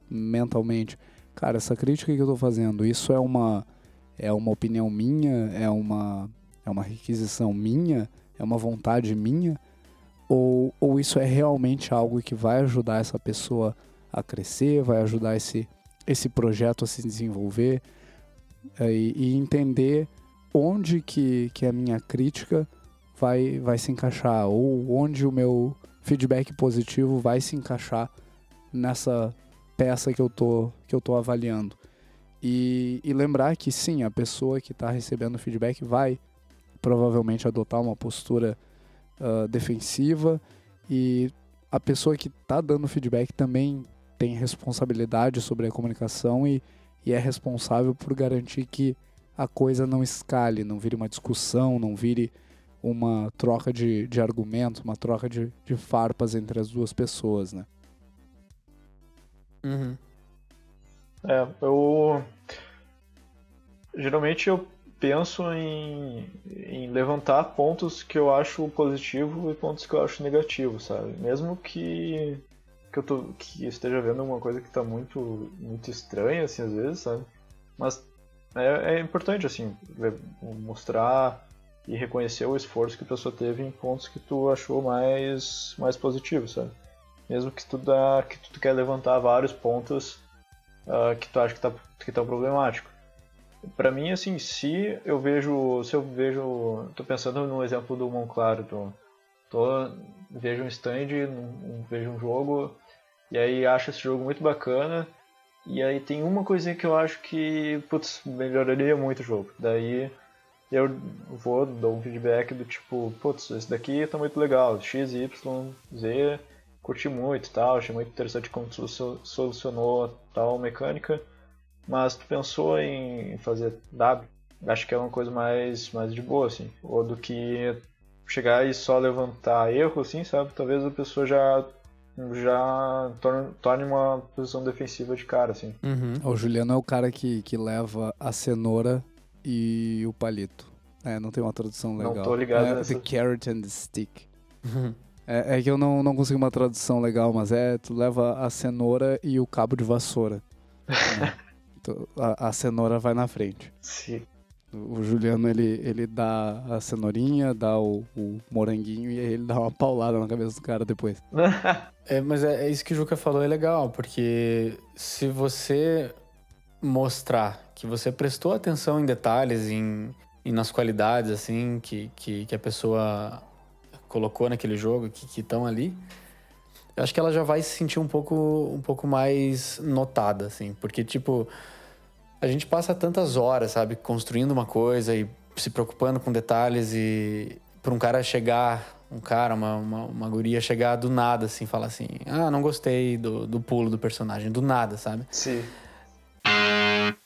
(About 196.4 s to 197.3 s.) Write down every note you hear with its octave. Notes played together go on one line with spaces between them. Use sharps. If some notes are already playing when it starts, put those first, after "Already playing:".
G#2 G#3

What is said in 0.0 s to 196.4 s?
mentalmente. Cara, essa crítica que eu estou fazendo, isso é uma, é uma opinião minha, é uma, é uma requisição minha, é uma vontade minha? Ou, ou isso é realmente algo que vai ajudar essa pessoa a crescer, vai ajudar esse, esse projeto a se desenvolver é, e, e, entender onde que, que a minha crítica vai, vai se encaixar ou onde o meu feedback positivo vai se encaixar nessa peça que eu tô, que eu tô avaliando. E, e lembrar que sim, a pessoa que está recebendo feedback vai provavelmente adotar uma postura uh, defensiva e a pessoa que está dando feedback também tem responsabilidade sobre a comunicação e, e é responsável por garantir que a coisa não escale, não vire uma discussão, não vire uma troca de, de argumentos, uma troca de, de farpas entre as duas pessoas, né? Uhum. É, eu. Geralmente eu penso em, em levantar pontos que eu acho positivo e pontos que eu acho negativo, sabe? Mesmo que que eu tô, que esteja vendo uma coisa que está muito muito estranha assim às vezes, sabe? Mas é, é importante assim mostrar e reconhecer o esforço que a pessoa teve em pontos que tu achou mais mais positivos, sabe? Mesmo que tu dá que tu quer levantar vários pontos uh, que tu acha que tá que tá problemático para mim, assim, se eu vejo. Se eu vejo. tô pensando no exemplo do Monclaro, tô, tô, vejo um stand, um, vejo um jogo, e aí acho esse jogo muito bacana. E aí tem uma coisinha que eu acho que, putz, melhoraria muito o jogo. Daí eu vou, dou um feedback do tipo, putz, esse daqui tá muito legal, X, Y, Z, curti muito tal, achei muito interessante como solucionou tal mecânica. Mas tu pensou em fazer W? Acho que é uma coisa mais, mais de boa, assim. Ou do que chegar e só levantar erro, assim, sabe? Talvez a pessoa já já torne, torne uma posição defensiva de cara, assim. Uhum. O Juliano é o cara que, que leva a cenoura e o palito. É, não tem uma tradução legal. Não tô ligado é, nessa. The carrot and the stick. Uhum. É, é, que eu não, não consigo uma tradução legal, mas é, tu leva a cenoura e o cabo de vassoura. é a, a cenoura vai na frente. Sim. O Juliano, ele, ele dá a cenourinha, dá o, o, moranguinho e aí ele dá uma paulada na cabeça do cara depois. é, mas é, é, isso que o Juca falou, é legal, porque se você mostrar que você prestou atenção em detalhes, em, em nas qualidades, assim, que, que, que a pessoa colocou naquele jogo, que estão ali, eu acho que ela já vai se sentir um pouco, um pouco mais notada, assim, porque, tipo a gente passa tantas horas, sabe, construindo uma coisa e se preocupando com detalhes e para um cara chegar, um cara, uma, uma, uma guria chegar do nada, assim, falar assim, ah, não gostei do, do pulo do personagem, do nada, sabe? Sim.